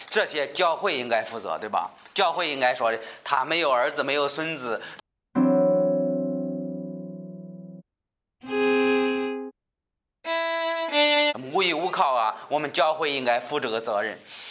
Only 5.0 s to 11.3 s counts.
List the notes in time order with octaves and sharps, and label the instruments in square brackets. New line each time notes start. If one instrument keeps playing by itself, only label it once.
[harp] E3 F#3 C4 D4
[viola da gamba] C4 G#4
[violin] E4
D4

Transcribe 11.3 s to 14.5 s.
无依无靠啊，我们教会应该负这个责任。